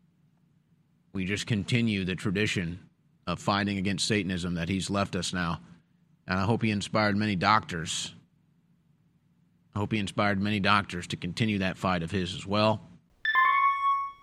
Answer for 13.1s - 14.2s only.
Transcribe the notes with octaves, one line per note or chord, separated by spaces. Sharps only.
A6
C6
C#6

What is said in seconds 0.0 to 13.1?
we just continue the tradition of fighting against Satanism that he's left us now. And I hope he inspired many doctors I hope he inspired many doctors to continue that fight of his as well,